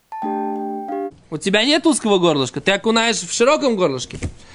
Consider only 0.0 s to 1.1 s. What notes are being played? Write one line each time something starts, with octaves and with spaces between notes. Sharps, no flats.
A5
A3 D4 G4 G5
G5
D4 G4 F5